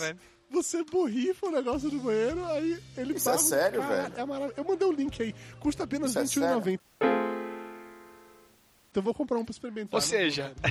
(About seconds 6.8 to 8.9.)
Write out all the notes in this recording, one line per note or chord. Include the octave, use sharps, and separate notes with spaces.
A3 C4 F4 G#4 A4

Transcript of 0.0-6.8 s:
Você borrifa o negócio do banheiro, aí ele Isso é sério, cara, velho? É maravilhoso. Eu mandei o link aí. Custa apenas R$21,90.